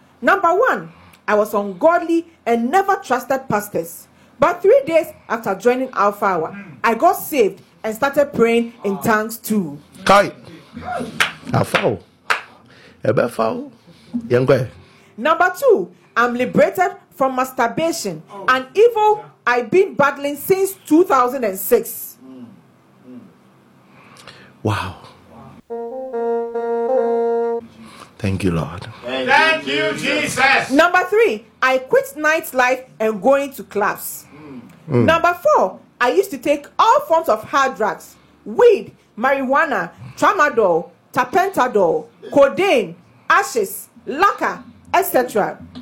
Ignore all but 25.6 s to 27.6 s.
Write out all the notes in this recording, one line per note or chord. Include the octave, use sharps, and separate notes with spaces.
A#3
C4
A#3
A#3
C4
A#3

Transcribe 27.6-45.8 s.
Thank you, Lord. Thank you, Jesus. Number three, I quit nightlife and going to clubs. Hmm. Hmm. Number four, I used to take all forms of hard drugs weed, marijuana, tramadol, tapentadol, codeine, ashes, lacquer, etc.